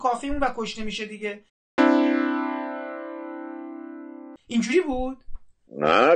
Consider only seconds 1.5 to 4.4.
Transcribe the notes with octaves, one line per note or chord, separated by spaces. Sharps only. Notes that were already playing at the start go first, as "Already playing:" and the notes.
C4 D4 E4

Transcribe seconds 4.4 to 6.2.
اینجوری بود؟ نه